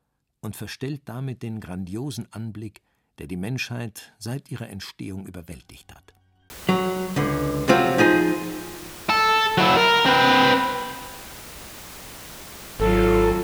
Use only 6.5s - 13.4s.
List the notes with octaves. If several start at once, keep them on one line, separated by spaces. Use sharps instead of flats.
F#3
C#2 D3
C3 F3 F#3 C4 F4
F3 D#4 G#4 C5
A4
F#3 E4
A#4
C4 B4
G#1 F#3 F4 A4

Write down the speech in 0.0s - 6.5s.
und verstellt damit den grandiosen Anblick, der die Menschheit seit ihrer Entstehung überwältigt hat.